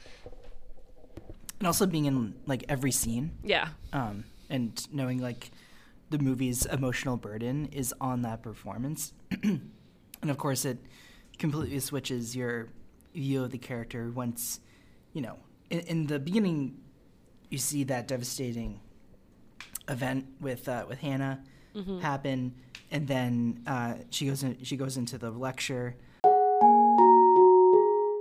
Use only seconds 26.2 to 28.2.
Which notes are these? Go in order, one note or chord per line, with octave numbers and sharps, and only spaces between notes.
G#4 F#5
A#3 G#5
F#4 A#5
F#4
G#4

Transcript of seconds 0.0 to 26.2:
And also being in like every scene. Yeah. Um and knowing like the movie's emotional burden is on that performance. And of course it completely switches your view of the character once you know in, in the beginning you see that devastating event with uh, with Hannah Mhm. happen and then uh, she goes in, she goes into the lecture